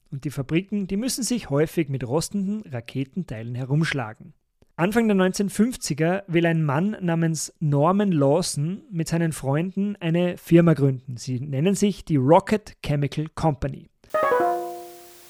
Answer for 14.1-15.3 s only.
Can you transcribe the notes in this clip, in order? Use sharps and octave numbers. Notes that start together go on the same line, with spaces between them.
D#5
C#5
B4
F4